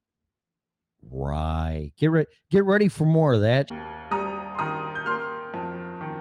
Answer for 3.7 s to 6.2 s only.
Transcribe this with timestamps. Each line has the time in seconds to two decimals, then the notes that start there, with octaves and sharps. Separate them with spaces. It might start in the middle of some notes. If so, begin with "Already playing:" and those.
Already playing: D#2 A#3
4.11 G3 A#5 D#6
4.55 C6
4.59 D#3 A#5 D#6
4.95 G6
5.06 A#3 C6 F6
5.54 F2
6.01 D#3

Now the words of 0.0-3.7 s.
right. Get ready get ready for more of that